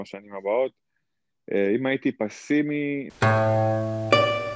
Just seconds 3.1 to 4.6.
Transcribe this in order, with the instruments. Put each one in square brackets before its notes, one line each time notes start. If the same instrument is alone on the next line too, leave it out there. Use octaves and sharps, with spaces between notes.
[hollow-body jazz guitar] A2
D5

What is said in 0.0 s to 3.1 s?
בשנים הבאות. אה, אם הייתי פסימי